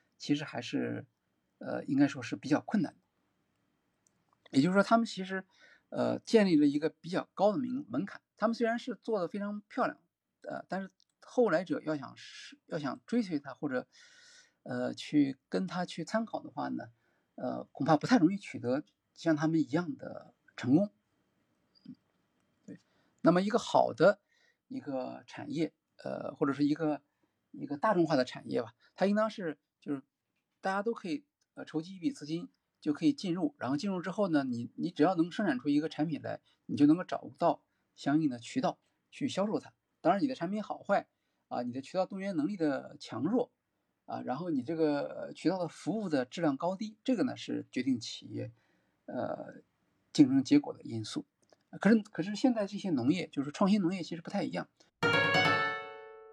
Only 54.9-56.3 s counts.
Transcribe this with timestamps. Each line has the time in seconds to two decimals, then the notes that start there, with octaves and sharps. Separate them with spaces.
55.03 A#4
55.13 C#5
55.24 C#5
55.34 F#5
55.45 A4